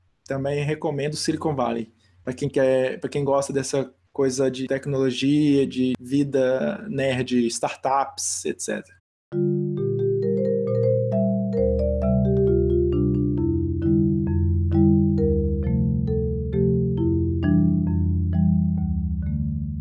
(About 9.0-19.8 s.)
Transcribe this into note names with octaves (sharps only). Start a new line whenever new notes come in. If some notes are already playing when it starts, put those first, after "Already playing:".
D3 G3 F4
A#2 G4
G4
G3 A#4
C5
A#4
A#2 C5
A#4
C5
G3 E5
A#4
D2 C5
D5
C3 G3 E5
G4
G4
D2 F4
F4
C3 G3 D4
D4
F2 E4
D3 G3 E4
F2
D3 G3 E4
D2 A#4
C3 F3 A3
D2 A4
C3 F3 A3 G4
F2 E4
E3 G3 D4
F2
E3 G3
D2
D3 A3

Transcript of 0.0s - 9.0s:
Também recomendo Silicon Valley. Para quem quer, para quem gosta dessa coisa de tecnologia, de vida nerd, startups, etc.